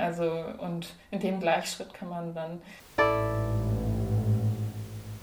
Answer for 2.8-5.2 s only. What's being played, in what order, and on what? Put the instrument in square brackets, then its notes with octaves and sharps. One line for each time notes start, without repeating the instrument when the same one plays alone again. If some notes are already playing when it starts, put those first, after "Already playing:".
[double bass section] A1 G#2 [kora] E4 A4 D5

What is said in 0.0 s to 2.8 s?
Also, und in dem Gleichschritt kann man dann